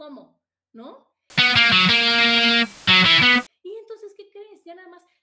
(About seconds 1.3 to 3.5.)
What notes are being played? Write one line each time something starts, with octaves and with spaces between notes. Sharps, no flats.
B3
A#3
F#3
A#3
F#3
E3
B3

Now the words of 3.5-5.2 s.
Y entonces, ¿qué crees? Ya nada más,